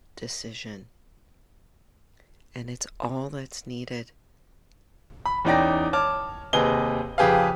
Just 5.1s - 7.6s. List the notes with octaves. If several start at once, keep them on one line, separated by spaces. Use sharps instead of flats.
B5
E2 C#4 D#4 D5 G5 A#6
C#5 A5 D6 F6
D#2 C3 G#4 B4 D#5 G7
F2 C#3 G4 G#4 B4 F5